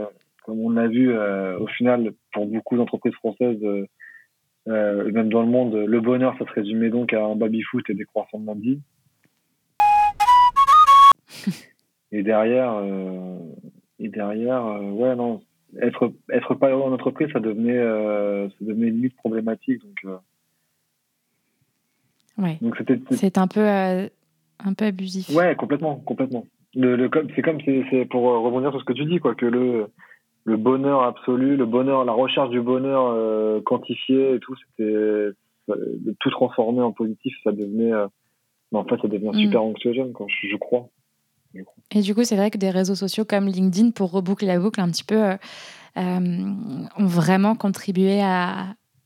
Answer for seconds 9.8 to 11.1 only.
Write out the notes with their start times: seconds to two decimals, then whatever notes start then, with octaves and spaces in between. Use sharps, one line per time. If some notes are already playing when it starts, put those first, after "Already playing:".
Already playing: G#5
10.20 G#5
10.27 B5
10.57 C#6
10.67 C#6
10.73 D#6
10.87 C#6